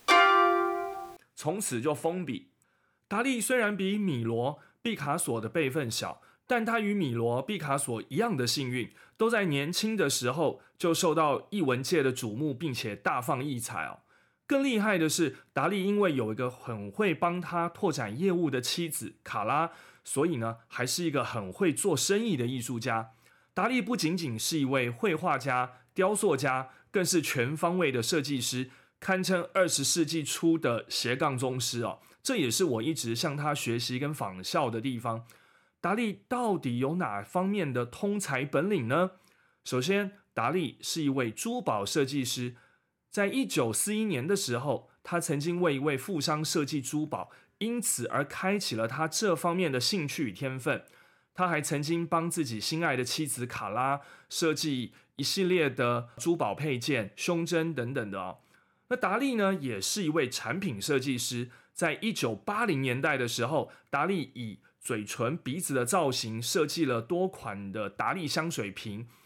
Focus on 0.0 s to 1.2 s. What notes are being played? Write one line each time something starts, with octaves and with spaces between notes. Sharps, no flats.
F4 G4 D6